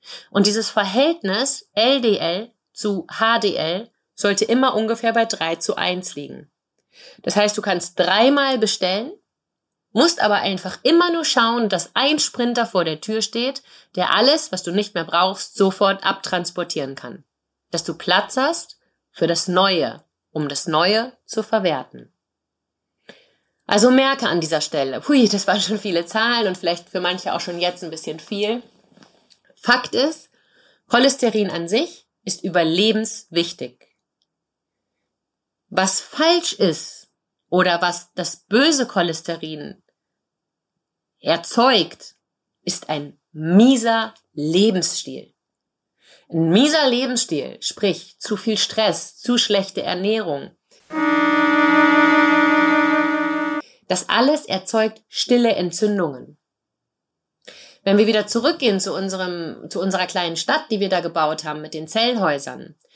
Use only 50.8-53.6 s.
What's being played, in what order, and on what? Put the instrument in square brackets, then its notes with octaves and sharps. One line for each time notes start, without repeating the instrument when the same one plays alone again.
[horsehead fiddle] D4 D#4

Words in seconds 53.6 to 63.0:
das alles erzeugt stille Entzündungen. Wenn wir wieder zurückgehen zu unserem, zu unserer kleinen Stadt, die wir da gebaut haben mit den Zellhäusern,